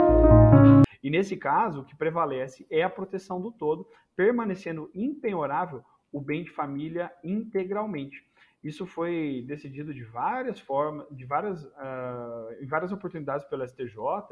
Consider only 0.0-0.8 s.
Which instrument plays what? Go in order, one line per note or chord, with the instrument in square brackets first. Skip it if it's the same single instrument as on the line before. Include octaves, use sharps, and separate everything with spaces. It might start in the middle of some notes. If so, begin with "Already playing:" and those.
Already playing: [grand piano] D#4 F4
[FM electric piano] A1
[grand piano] D#4
[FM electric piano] A2
[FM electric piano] C#3 [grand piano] C#4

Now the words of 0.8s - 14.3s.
E nesse caso, o que prevalece é a proteção do todo, permanecendo impenhorável o bem de família integralmente. Isso foi decidido de várias formas, de várias, uh, em várias oportunidades pelo STJ,